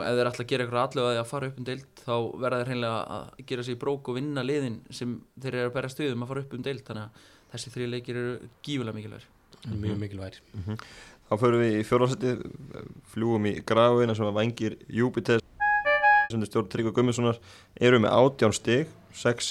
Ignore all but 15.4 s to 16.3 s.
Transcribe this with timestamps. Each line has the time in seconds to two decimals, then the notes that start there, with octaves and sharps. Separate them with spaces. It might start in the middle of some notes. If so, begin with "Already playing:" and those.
15.61 G#5
15.86 D5
16.03 G#5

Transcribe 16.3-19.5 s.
sem er stjórn Tryggva Gummissonar, eru með átján stig, sex